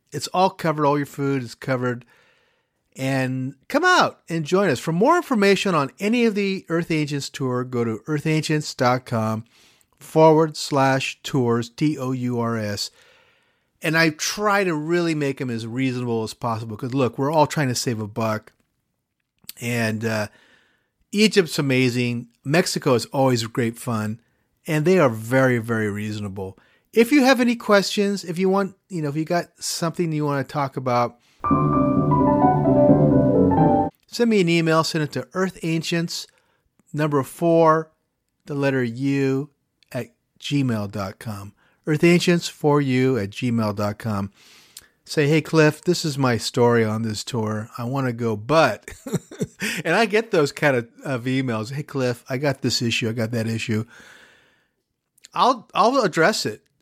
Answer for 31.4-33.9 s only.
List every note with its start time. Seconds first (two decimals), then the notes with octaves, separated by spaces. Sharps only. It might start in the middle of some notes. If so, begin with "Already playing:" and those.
31.44 D6
31.50 D2 C6
31.73 C3 G3 D4 D6
31.96 D2
32.11 B5
32.18 C3 G3 D4
32.27 A5
32.42 D2 F#5
32.65 C3 G3 D4 E5
32.76 D5
32.89 D2 C5
33.11 C3 G3 D4 B4
33.34 F#2 A4
33.51 A5
33.57 E3 B3 D4 G5